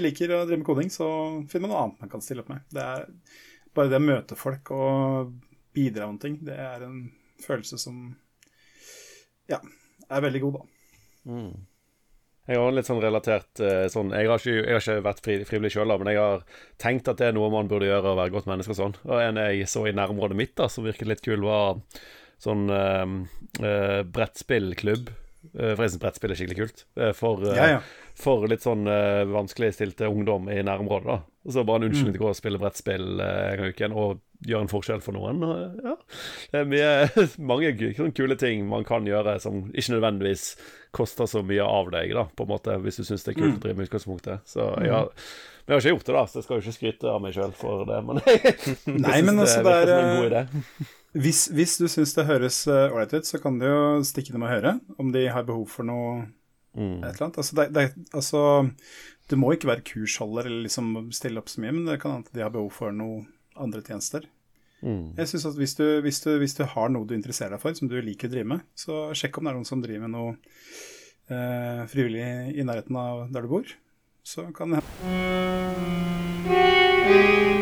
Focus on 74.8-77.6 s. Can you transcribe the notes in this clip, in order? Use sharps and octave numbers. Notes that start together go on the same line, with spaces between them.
F#3
F3
F#4 G4
G#3 G4 G#4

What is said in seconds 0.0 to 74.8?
liker å drive med koding, så finner man noe annet man kan stille opp med. Det er bare det å møte folk og bidra med ting, det er en følelse som ja, er veldig god, da. Jeg har litt sånn relatert eh, sånn Jeg har ikke, jeg har ikke vært fri, frivillig sjøl, men jeg har tenkt at det er noe man burde gjøre, å være godt menneske og sånn. Og en jeg så i nærområdet mitt da, som virket litt kul, var sånn uh, brettspillklubb. Eh, forresten, brettspill er skikkelig kult. Eh, for, Ja, ja. for litt sånn uh, vanskeligstilte ungdom i nærområdet, da. Og så bare en unnskyldning til å gå og spille brettspill uh, en gang i uken, og gjøre en forskjell for noen. Ja. Det er mye, mange kule ting man kan gjøre som ikke nødvendigvis koster så mye av deg, da, på en måte, hvis du syns det er kult å drive med utgangspunktet. Så jeg har, men jeg har ikke gjort det, da, så jeg skal jo ikke skryte av meg sjøl for det. Men jeg, Nei, men altså, det er en god eh, idé. Hvis, hvis du syns det høres eh, ålreit ut, så kan du jo stikke dem og høre om de har behov for noe Mm. Altså, det, det, altså, du må ikke være kursholder eller liksom stille opp så mye, men det kan hende de har behov for noe andre tjenester. Mm. Jeg synes at hvis du, hvis, du, hvis du har noe du interesserer deg for, som du liker å drive med, så sjekk om det er noen som driver med noe eh, frivillig i nærheten av der du bor. Så kan det